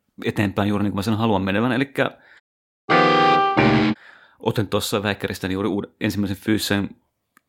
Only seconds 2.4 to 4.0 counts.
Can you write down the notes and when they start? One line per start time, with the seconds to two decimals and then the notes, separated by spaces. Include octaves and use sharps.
2.90 D#3 F3 B3 G4 G#4 G5
3.57 C#2 A#2 A3 D#4 G4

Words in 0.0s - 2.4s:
eteenpäin juuri niin kuin mä sen haluan menevän. Eli